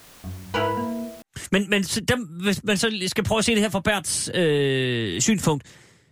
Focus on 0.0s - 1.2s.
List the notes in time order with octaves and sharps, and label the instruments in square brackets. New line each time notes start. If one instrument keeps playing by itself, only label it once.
[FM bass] F#2
[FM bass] G#2 [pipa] E4 A#4 B4
[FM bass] A#3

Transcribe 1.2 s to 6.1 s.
Men, men så dem, hvis man så skal prøve at se det her fra Berts øh, synspunkt.